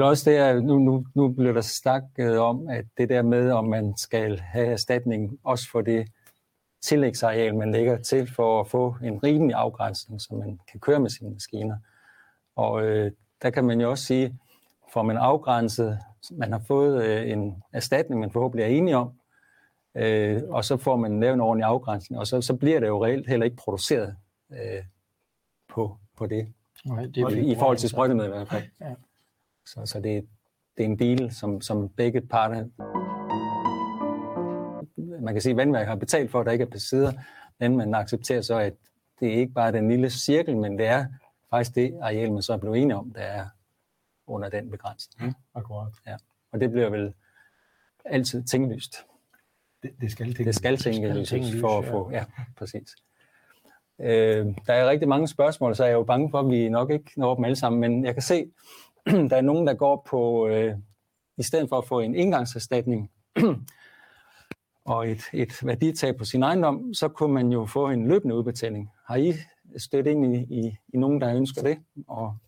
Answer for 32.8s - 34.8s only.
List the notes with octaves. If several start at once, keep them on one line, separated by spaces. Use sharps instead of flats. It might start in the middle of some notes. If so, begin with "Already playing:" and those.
Already playing: G#1
F#3 B5
A2 A#5
A#3 B5
D4
F3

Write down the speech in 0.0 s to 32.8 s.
også det, at nu, nu, nu bliver der snakket om, at det der med, om man skal have erstatning også for det tillægsareal, man lægger til for at få en rimelig afgrænsning, så man kan køre med sine maskiner. Og øh, der kan man jo også sige, får man afgrænset, man har fået øh, en erstatning, man forhåbentlig er enige om, øh, og så får man lavet en ordentlig afgrænsning, og så, så bliver det jo reelt heller ikke produceret øh, på, på det. Nej, det er I forhold til sprøjtemidler i hvert fald. Ja. Så, så det, det er en bil, som, som begge parter,